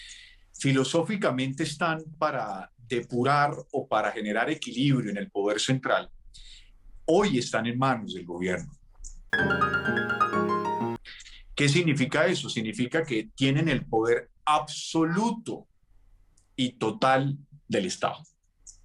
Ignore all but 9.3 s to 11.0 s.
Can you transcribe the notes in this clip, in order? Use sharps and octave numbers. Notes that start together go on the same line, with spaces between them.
G#6
F2 C#3 G3 G6
F6
D#6
F6
A#2 G#3 G6
G#6
F6
D#6
G#2 F3 G#3 C#6
C6
A#5
A#2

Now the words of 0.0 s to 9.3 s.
filosóficamente están para depurar o para generar equilibrio en el poder central, hoy están en manos del gobierno.